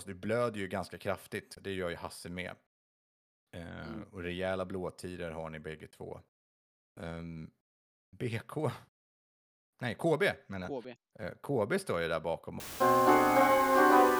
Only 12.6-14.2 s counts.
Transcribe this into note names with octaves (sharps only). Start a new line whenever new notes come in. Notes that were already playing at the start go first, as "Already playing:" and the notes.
B2 C4
D4 F#4 G#4 A4
C4 F#5
D4 F#4 G4
B3 B4 D5